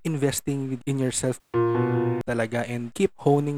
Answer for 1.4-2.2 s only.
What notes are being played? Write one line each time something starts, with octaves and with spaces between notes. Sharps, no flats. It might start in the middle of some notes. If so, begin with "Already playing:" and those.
A#2
B2
A#2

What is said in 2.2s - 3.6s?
talaga and keep honing